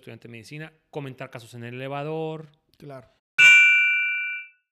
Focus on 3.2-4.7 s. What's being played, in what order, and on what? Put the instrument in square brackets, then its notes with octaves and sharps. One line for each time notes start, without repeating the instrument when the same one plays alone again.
[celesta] F#6 D7 E7 F7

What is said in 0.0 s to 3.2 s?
estudiante de medicina, comentar casos en el elevador. Claro.